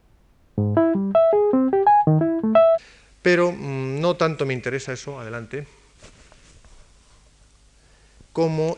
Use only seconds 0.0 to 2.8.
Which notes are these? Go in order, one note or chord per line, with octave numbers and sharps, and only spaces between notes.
G#2
E4
G3
E5
G#4
C4
G4
G#5
D#3
E4
A3
E5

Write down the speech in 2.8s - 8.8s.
Pero mm, no tanto me interesa eso, adelante, como